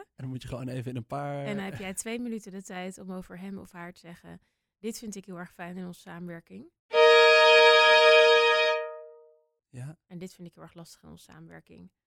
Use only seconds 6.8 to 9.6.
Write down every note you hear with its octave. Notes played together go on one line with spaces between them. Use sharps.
A#4 D#5 G#6